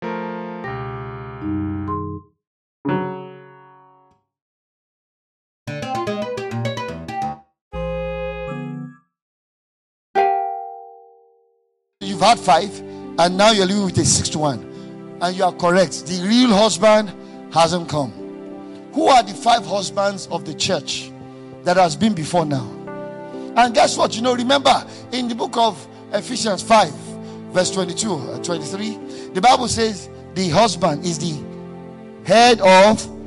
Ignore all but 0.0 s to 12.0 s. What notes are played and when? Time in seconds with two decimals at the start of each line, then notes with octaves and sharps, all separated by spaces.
0.02 F3 A3 A#4
0.64 C#2 B2 G4 A#6
1.42 F#2 G3 D#4
1.87 D#3 G#4 C6
2.85 C#3 F#3
5.67 D3
5.82 C4
5.95 F4
6.07 G#3
6.22 B4
6.37 G4
6.51 A#2
6.65 C#5
6.77 B4
6.88 E2
7.08 G4
7.22 D2
7.73 A#1 E3 G#4 C5 C6
8.47 D3 F3 B3 D6 E6 G#6
10.15 G4 A#4 F5 G#5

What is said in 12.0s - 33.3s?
you've had five, and now you're living with a sixth one. And you are correct. The real husband hasn't come. Who are the five husbands of the church? that has been before now. And guess what? You know, remember in the book of Ephesians 5, verse 22 and 23, the Bible says the husband is the head of